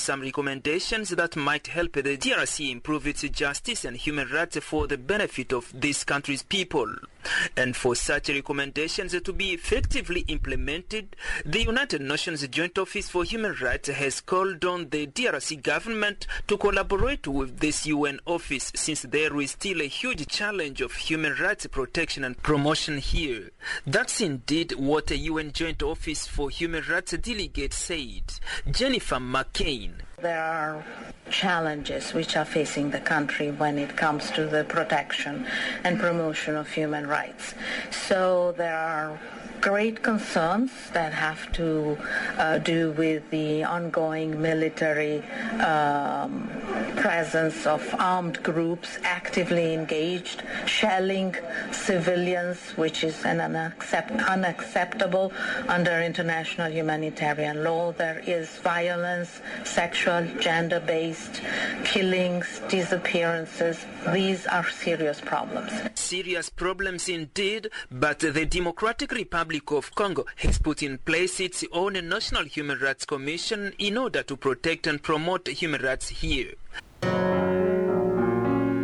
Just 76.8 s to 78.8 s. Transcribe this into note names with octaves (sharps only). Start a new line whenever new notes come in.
F#1 F#3
F#2
G#3
A#1
A#2
C#4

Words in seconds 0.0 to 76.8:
some recommendations that might help the DRC improve its justice and human rights for the benefit of this country's people. And for such recommendations to be effectively implemented, the United Nations Joint Office for Human Rights has called on the DRC government to collaborate with this UN office since there is still a huge challenge of human rights protection and promotion here. That's indeed what a UN Joint Office for Human Rights delegate said. Jennifer McCain. There are challenges which are facing the country when it comes to the protection and promotion of human rights. So there are great concerns that have to uh, do with the ongoing military um, presence of armed groups actively engaged, shelling civilians, which is an unaccept- unacceptable under international humanitarian law. There is violence, sexual, gender-based killings, disappearances. These are serious problems. Serious problems indeed, but the Democratic Republic of Congo has put in place its own National Human Rights Commission in order to protect and promote human rights here.